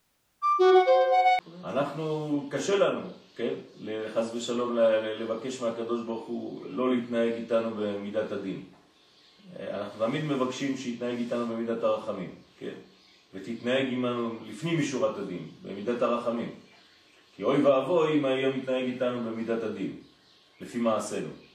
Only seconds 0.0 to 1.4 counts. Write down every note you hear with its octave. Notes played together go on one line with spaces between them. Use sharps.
D6
F#4
F#5
C5
F#5
F#5